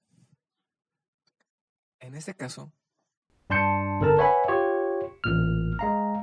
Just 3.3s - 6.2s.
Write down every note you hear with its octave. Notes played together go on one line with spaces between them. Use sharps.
G2 D4 A5 C6 G6 C#7
G1 D3 A4 A#4 A5
B4 C#5 E5 F#5 G#5 B5
F4 G4 C#5
A1 A#2 F6
G#3 F5 A#5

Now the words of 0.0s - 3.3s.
en este caso